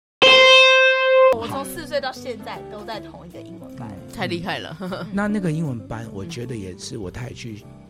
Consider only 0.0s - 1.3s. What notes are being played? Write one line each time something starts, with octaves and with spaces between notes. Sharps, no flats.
C5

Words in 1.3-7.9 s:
哦，我从四岁到现在都在同一个英文班，太厉害了。那那个英文班，我觉得也是我太去。